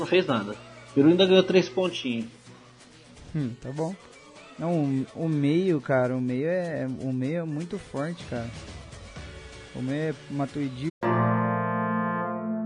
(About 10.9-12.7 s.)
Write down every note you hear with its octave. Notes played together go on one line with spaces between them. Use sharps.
A#2 F3 A3 D5